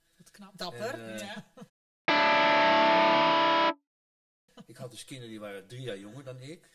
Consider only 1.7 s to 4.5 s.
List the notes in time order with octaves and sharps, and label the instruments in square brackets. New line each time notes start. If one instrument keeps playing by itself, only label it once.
[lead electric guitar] D4 E4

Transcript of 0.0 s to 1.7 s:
Wat knap. Dapper. En, eh, Ja.